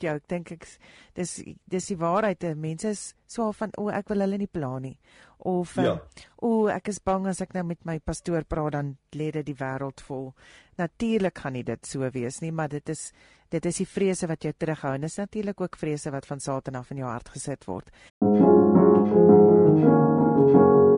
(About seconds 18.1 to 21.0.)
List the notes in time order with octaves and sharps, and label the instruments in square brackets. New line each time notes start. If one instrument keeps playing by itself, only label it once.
[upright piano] G#2
F#3 C#4 F4 G#4
G#2
F#3 C#4 F4 G#4
G#2
F3 G#3
G#2
F3 G#3
D#3
A#3 C#4
D#3
A#3 C#4
C#3
F#3 A#3 C#4 F#4
C#3